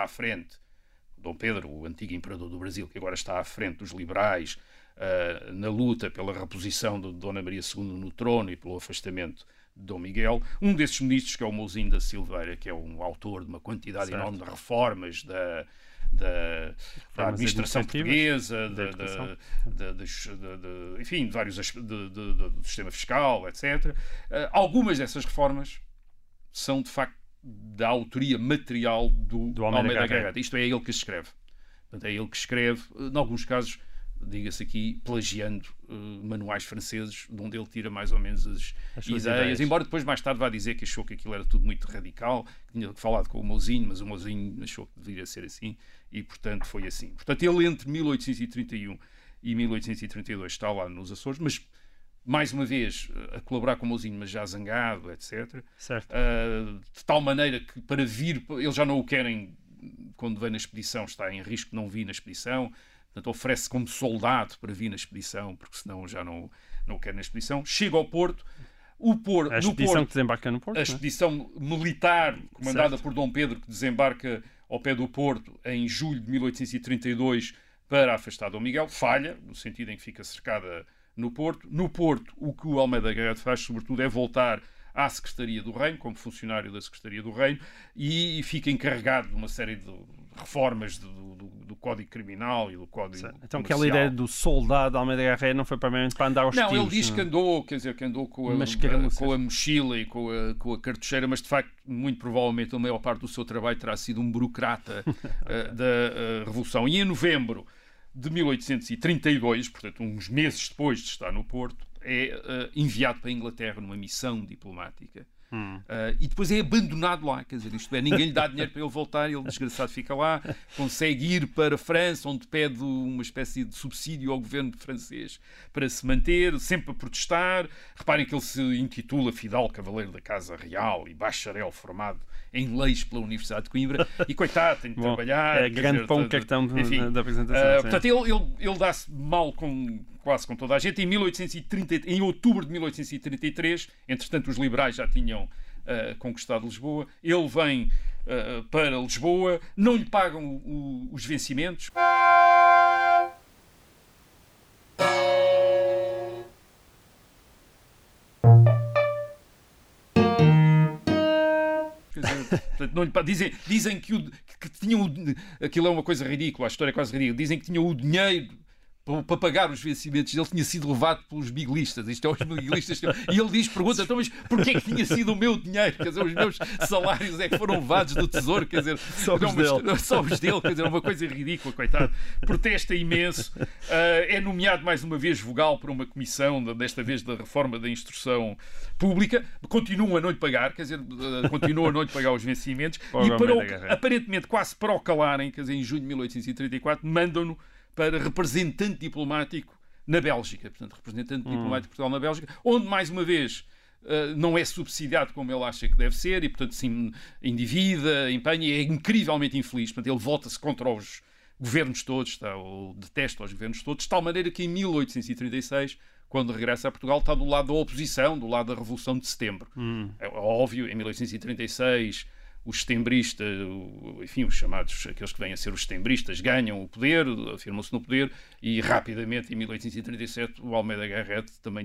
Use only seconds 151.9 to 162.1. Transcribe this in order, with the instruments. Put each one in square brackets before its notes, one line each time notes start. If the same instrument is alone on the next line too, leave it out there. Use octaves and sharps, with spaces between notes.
[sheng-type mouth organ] F4 C5 F5 G5
[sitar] A#2 F#3 C#5
[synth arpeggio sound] A#2
D5
D5
[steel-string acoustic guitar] A#3
D#3
D#4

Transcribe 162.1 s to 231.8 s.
quer dizer, portanto, não lhe dizem, dizem que, o, que tinham o, aquilo é uma coisa ridícula, a história é quase ridícula. Dizem que tinham o dinheiro para pagar os vencimentos dele tinha sido levado pelos miguelistas. Isto é os miguelistas. E ele diz, pergunta, então, mas porquê é que tinha sido o meu dinheiro? Quer dizer, os meus salários é que foram levados do tesouro, quer dizer, Só os não, mas- dele. só os dele, quer dizer, uma coisa ridícula, coitado. Protesta imenso. Ah, é nomeado mais uma vez vogal para uma comissão, desta vez da reforma da instrução pública. Continuam a não lhe pagar, quer dizer, ah, continuam a não lhe pagar os vencimentos. Pobre e para o, aparentemente quase para o calarem, quer dizer, em junho de 1834, mandam-no para representante diplomático na Bélgica. Portanto, representante diplomático de Portugal na Bélgica, onde, mais uma vez, eh, não é subsidiado como ele acha que deve ser e, portanto, sim, endivida, empenha e é incrivelmente infeliz. Portanto, ele volta-se contra os governos todos, está, ou detesta os governos todos, de tal maneira que em 1836, quando regressa a Portugal, está do lado da oposição, do lado da Revolução de Setembro. É óbvio, em 1836 os setembristas, enfim, os chamados, aqueles que vêm a ser os setembristas, ganham o poder, afirmam-se no poder, e rapidamente, em 1837, o Almeida Garrett também